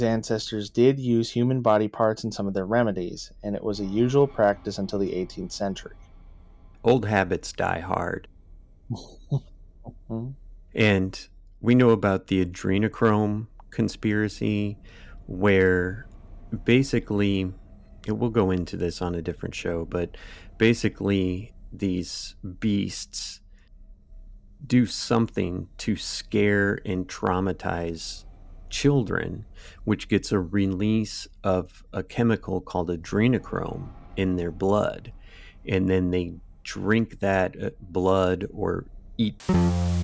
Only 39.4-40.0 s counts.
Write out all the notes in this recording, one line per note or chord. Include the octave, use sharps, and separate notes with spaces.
F#3
F2 F3